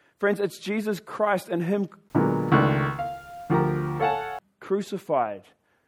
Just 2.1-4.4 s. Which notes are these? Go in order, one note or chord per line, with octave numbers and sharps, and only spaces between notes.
A#2 D3 F#3 G#3 A#3 B3
C#2 D#3 A3 D4 F#6
F5
D2 F3 G4 A#4 A#5
A4 C#5 F5 F#5 G#5 A5